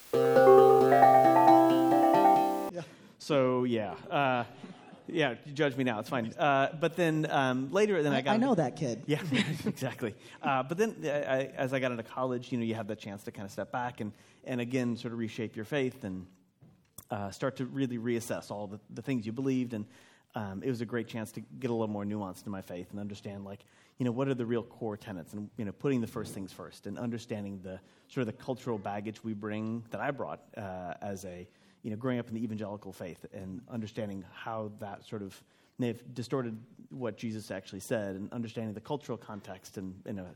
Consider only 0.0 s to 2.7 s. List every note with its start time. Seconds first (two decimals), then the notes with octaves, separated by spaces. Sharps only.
0.13 C3 A#4
0.25 A#4
0.36 C4 C5
0.47 G4
0.58 C3 A4
0.69 A4
0.81 C3
0.92 D5 F5
1.02 G4 E5 G5
1.14 E5 G5
1.24 E4 E5 G5
1.36 F5 A5
1.47 E4 E5 G5
1.70 C4
1.91 D4 D5 F5
2.03 E5 G5
2.13 G3 F5 A5
2.25 E5 G5
2.36 G3